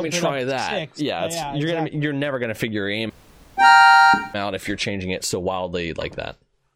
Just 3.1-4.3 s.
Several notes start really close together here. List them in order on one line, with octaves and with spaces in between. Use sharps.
G5 A#5 F6